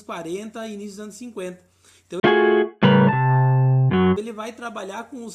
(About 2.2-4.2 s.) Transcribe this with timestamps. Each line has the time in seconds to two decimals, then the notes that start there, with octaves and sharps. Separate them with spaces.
2.24 A3 F4 F#4 G#4 G5 G#5
2.83 A2 C#3 G3 A#4 B4
3.09 C3 A5
3.91 F#2 F#3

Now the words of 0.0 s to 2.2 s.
40 e início dos anos 50. Então